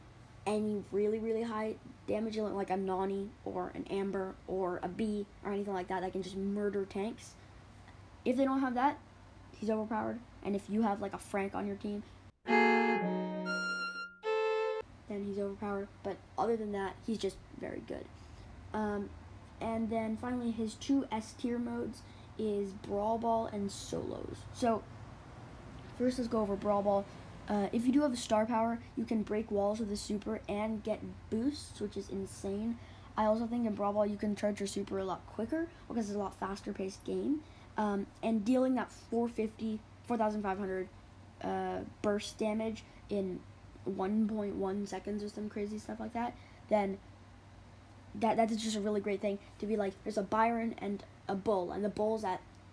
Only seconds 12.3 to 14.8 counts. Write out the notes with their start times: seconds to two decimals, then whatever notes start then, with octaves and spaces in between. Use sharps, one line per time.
12.46 A#3 F#4 G#4 A4
12.99 F#3 D#4
13.47 F6
14.22 A4 C5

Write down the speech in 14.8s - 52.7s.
then he's overpowered. But other than that, he's just very good. Um, and then finally, his two S tier modes is Brawl Ball and Solos. So, first let's go over Brawl Ball. Uh, if you do have a star power, you can break walls with a super and get boosts, which is insane. I also think in Brawl Ball you can charge your super a lot quicker because it's a lot faster paced game. Um, and dealing that 450, 4,500 uh, burst damage in 1.1 seconds or some crazy stuff like that, then that that's just a really great thing to be like. There's a Byron and a Bull, and the Bull's at